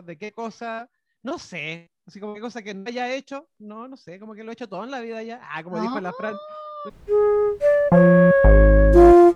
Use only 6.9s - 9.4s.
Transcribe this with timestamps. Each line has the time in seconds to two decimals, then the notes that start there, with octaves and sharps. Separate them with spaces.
7.09 G#4
7.62 D5
7.92 F3 C#5
8.44 G#1
8.94 F4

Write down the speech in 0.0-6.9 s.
de qué cosa, no sé, así como qué cosa que no haya hecho, no, no sé, como que lo he hecho todo en la vida ya, ah, como dijo la Fran, lo he